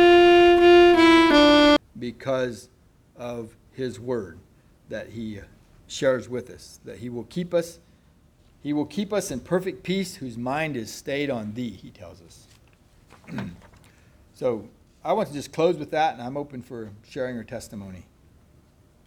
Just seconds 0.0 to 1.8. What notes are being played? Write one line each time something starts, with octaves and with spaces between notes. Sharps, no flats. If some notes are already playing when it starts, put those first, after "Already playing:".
Already playing: F4
F4
E4
D4